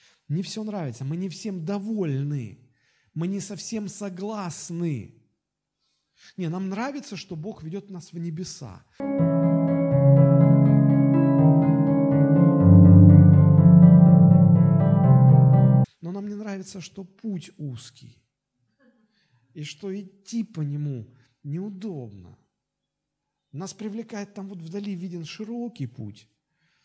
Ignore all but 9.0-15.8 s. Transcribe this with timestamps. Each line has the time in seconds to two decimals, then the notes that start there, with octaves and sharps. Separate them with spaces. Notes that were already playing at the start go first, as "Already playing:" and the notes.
Already playing: G#3 C#4
9.18 E3
9.43 G#3
9.67 C#4
9.91 C#3
10.16 E3
10.40 G#3
10.65 G#3
10.89 C#4
11.14 E4
11.38 D#3
11.62 G#3
11.87 C#4
12.11 D3
12.35 F3
12.60 G2
12.85 G2
13.09 D3
13.33 F3
13.57 E3
13.82 G3
14.06 A2
14.31 A2
14.55 E3
14.80 G3
15.03 C3
15.28 D#3
15.53 G3